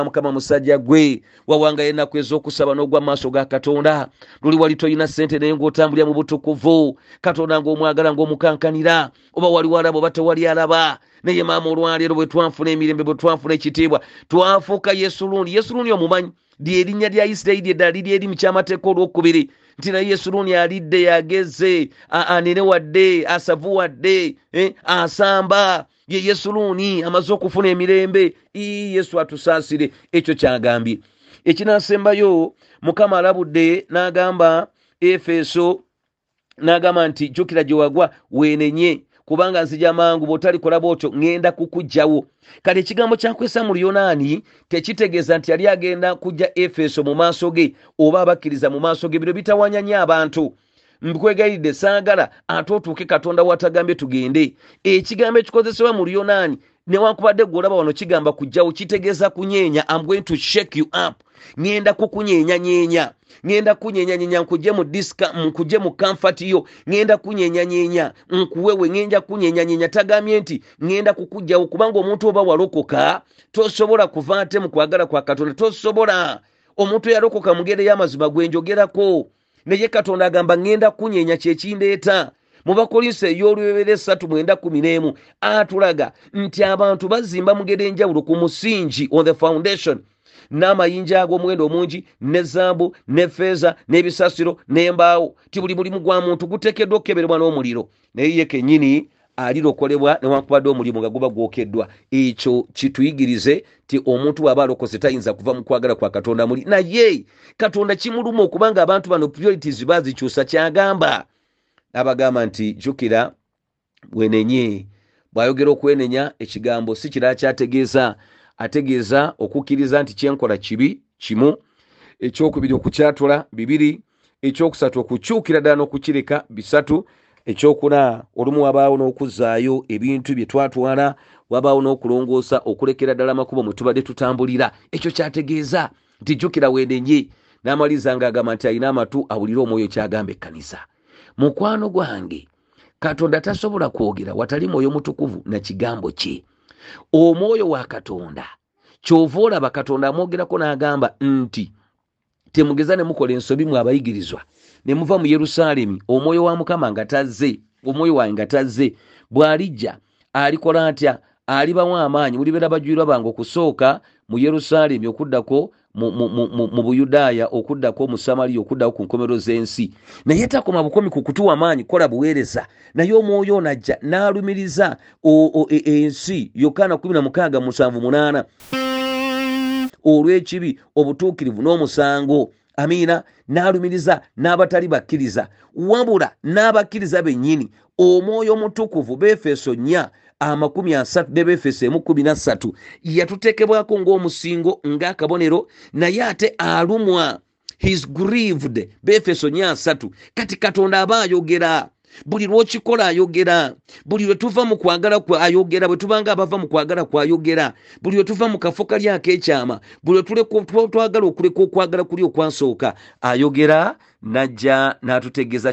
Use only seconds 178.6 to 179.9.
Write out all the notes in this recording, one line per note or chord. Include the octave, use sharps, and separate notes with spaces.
C4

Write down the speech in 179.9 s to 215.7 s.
olw'ekibi obutuukirivu n'omusango. Amiina n'alumiriza n'abatali bakkiriza. Wabula n'abakkiriza bennyini omwoyo omutukuvu beefeso nnya amakumi asatu ne befeso emu kumi na ssatu yatutekebwako ng'omusingo ng'akabonero naye ate alumwa. His grieved. Befeso nnya asatu. Kati katonda aba ayogera. Buli lwokikola ayogera. Buli lwe tuva mu kwagala kwe ayogera bwe tubanga abava mu kwagala kwayogera buli lwe tuva mu kafo kali ak'ekyama buli lwe tuleka- twa- twagala okuleka okwagala kuli okwansooka ayogera najja n'atutegeeza